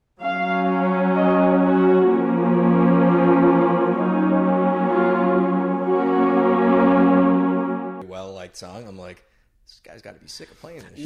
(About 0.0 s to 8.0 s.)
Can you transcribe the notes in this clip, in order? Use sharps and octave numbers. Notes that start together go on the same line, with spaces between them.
F#3 C#4 F5
D#5
F#4
F3 A#3 C#4
F4
F4
F#3 A#3 C#4 D#4
F4
F#3 A#3 C#4 F#4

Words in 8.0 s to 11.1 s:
well liked song, I'm like, this guy's got to be sick of playing this.